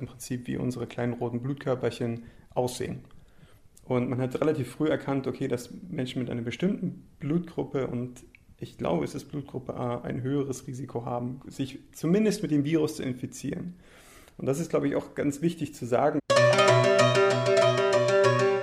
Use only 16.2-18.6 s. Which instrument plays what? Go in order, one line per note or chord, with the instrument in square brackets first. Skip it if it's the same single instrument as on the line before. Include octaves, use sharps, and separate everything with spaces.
[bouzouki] C#5
B2 D5
G3
D#5
B2 E5
G3
B2 D#5
G3
B2 E5
G3
E5
B2 D#5
G3
B2 D5
G3
B2 C#5
G3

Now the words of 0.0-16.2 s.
im Prinzip, wie unsere kleinen roten Blutkörperchen aussehen. Und man hat relativ früh erkannt, okay, dass Menschen mit einer bestimmten Blutgruppe und ich glaube, es ist Blutgruppe A, ein höheres Risiko haben, sich zumindest mit dem Virus zu infizieren. Und das ist, glaube ich, auch ganz wichtig zu sagen,